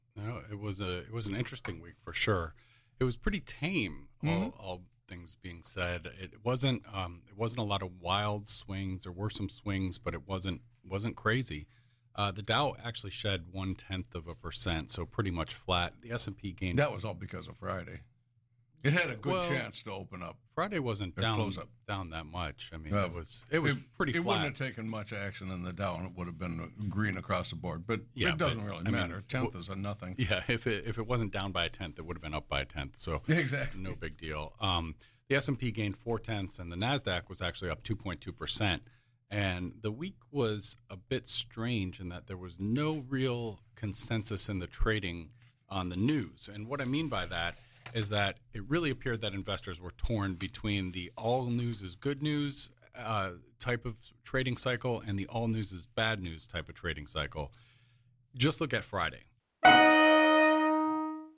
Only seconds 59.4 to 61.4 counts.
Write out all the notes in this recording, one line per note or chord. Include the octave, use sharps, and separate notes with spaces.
D#4 D#5 F#5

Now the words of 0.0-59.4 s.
No, it was a it was an interesting week for sure. It was pretty tame, all, all things being said. It wasn't um, it wasn't a lot of wild swings. There were some swings, but it wasn't wasn't crazy. Uh, the Dow actually shed one tenth of a percent, so pretty much flat. The S and P gained. That was all because of Friday. It had a good Well, chance to open up. Friday wasn't down close up. down that much. I mean, Well, it was it was pretty It flat. wouldn't have taken much action in the Dow, and it would have been green across the board. But Yeah, it doesn't but, really I mean, matter. tenth w- is a nothing. Yeah, if it if it wasn't down by a tenth, it would have been up by a tenth. So Exactly. no big deal. Um, the S and P gained four tenths, and the Nasdaq was actually up two point two percent. And the week was a bit strange in that there was no real consensus in the trading on the news. And what I mean by that is that it really appeared that investors were torn between the all news is good news uh, type of trading cycle and the all news is bad news type of trading cycle just look at Friday